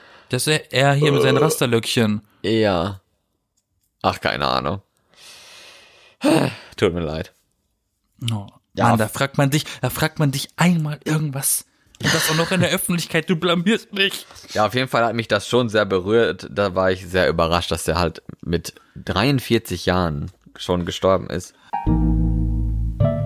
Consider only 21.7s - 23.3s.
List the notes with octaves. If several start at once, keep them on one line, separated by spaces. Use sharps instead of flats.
G5 G#5 A#5
A1 E3 A#3 D#4
A2 D3 A#3 D5 E5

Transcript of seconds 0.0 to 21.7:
Das ist er hier mit Äh. seinen Rasterlöckchen. Ja. Ach, keine Ahnung. Tut mir leid. Oh, Ja, Mann, da fragt man dich, da fragt man dich einmal irgendwas. Und das auch noch in der Öffentlichkeit, du blamierst mich. Ja, auf jeden Fall hat mich das schon sehr berührt. Da war ich sehr überrascht, dass der halt mit 43 Jahren schon gestorben ist.